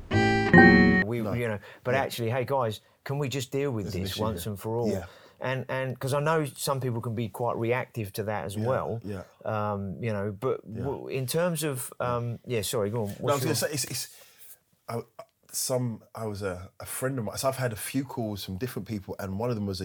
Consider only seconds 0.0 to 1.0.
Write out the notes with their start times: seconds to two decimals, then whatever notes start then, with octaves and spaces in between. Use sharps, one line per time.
0.13 A1 G4
0.54 E2 A#2 F3 F#3 G5 A#6